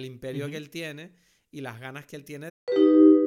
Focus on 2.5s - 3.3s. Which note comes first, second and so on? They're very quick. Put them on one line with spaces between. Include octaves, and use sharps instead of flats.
B4 G4 D#4